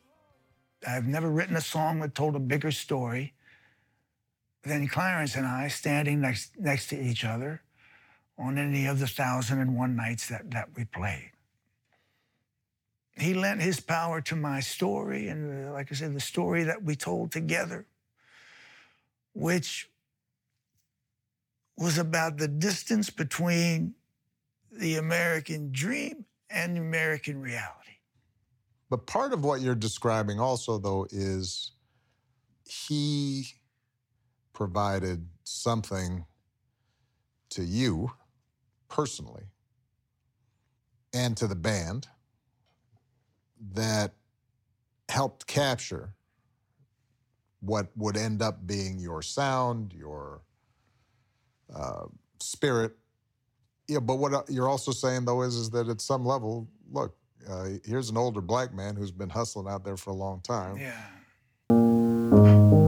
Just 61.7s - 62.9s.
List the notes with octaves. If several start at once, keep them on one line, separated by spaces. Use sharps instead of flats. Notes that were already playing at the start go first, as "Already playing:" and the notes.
Already playing: A#2
G#2
D#3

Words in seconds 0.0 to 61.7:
I've never written a song that told a bigger story than Clarence and I standing next, next to each other on any of the thousand and one nights that, that we played. He lent his power to my story, and uh, like I said, the story that we told together, which was about the distance between the American dream and American reality. But part of what you're describing also, though, is he provided something to you personally and to the band that helped capture what would end up being your sound, your uh, spirit. Yeah, but what you're also saying though is, is that at some level, look, uh, here's an older black man who's been hustling out there for a long time. Yeah,